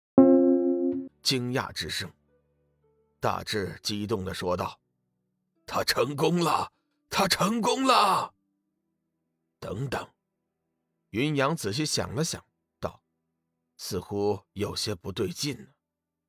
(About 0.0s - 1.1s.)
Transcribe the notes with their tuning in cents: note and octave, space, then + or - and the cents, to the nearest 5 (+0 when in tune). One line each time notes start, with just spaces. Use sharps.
C4 +35 F4 +0